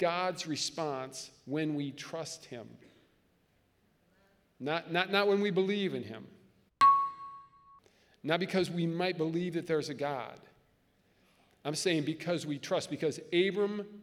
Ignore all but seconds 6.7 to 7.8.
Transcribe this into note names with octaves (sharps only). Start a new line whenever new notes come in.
C#6